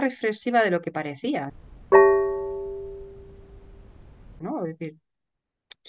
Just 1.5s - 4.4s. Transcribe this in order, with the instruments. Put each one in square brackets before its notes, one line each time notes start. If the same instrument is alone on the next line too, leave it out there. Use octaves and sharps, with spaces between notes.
[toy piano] G4 C#5 E5 A5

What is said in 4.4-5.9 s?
¿no? Es decir, o